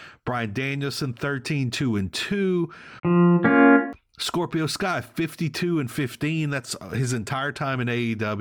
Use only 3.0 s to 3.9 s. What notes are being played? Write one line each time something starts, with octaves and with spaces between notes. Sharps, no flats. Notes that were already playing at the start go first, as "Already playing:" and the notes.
F3
A#3 C#4 F4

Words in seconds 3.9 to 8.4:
Scorpio Sky 52 and 15 that's his entire time in AEW